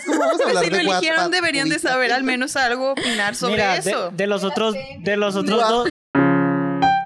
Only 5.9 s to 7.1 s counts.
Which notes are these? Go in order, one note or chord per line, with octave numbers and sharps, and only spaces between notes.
C#3 F3
G5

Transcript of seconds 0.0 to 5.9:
¿Cómo vamos a Pues hablar si lo de eligieron, Wattpad? deberían de saber al menos algo opinar sobre Mira, eso. de los otros, de los otros dos.